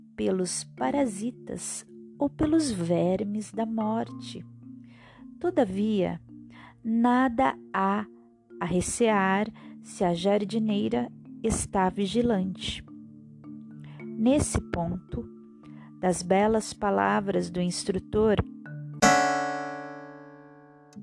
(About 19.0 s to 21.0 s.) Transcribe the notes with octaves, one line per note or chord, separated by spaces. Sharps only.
D3 C#4 E5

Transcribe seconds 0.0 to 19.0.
pelos parasitas ou pelos vermes da morte. Todavia, nada há a recear se a jardineira está vigilante. Nesse ponto, das belas palavras do instrutor,